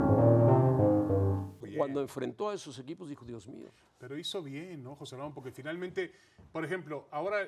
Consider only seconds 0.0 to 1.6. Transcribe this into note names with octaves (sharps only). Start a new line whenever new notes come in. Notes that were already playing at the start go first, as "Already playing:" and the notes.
Already playing: F2 D#3 G#3 C#4 F4
G#2
A#2
A#2
C3
G#2
G2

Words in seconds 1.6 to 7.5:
bien. Cuando enfrentó a esos equipos dijo, Dios mío. Pero hizo bien, ¿no, José Ramón? Porque finalmente, por ejemplo, ahora